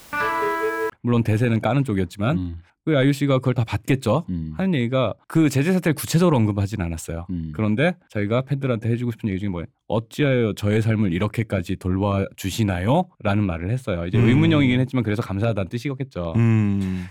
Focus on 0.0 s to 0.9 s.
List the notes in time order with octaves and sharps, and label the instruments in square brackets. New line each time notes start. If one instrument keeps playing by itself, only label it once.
[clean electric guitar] D4
[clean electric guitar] E4 [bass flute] A4
[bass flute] G#4
A4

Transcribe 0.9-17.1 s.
물론 대세는 까는 쪽이었지만 음. 그 아이유 씨가 그걸 다 받겠죠. 음. 하는 얘기가 그 제재 사태를 구체적으로 언급하진 않았어요. 음. 그런데 저희가 팬들한테 해주고 싶은 얘기 중에 뭐예요? 어찌하여 저의 삶을 이렇게까지 돌봐주시나요? 라는 말을 했어요. 이제 음. 의문형이긴 했지만 그래서 감사하다는 뜻이겠죠. 음.